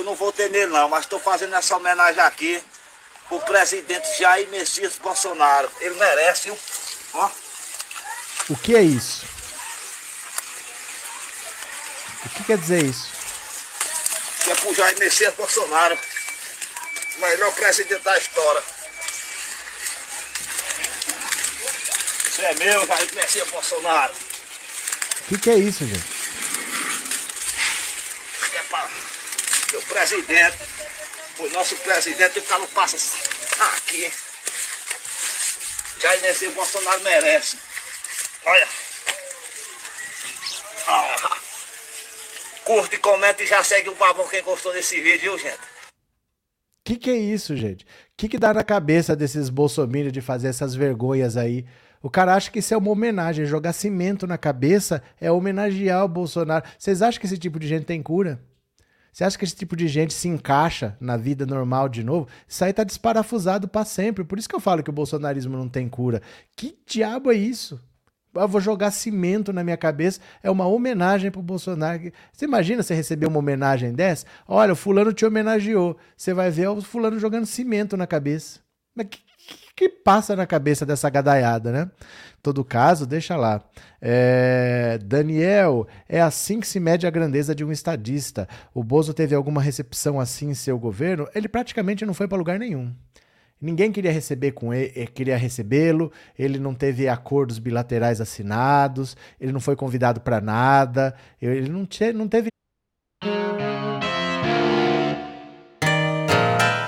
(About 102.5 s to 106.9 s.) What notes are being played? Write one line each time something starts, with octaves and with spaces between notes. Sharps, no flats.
F#3 G#3
C#3
F3 C4 E5
D2 A#3 B3 F4
D#3 D5
A#2 F3 G#3 A#3
A#4 B4 E5 G5 A5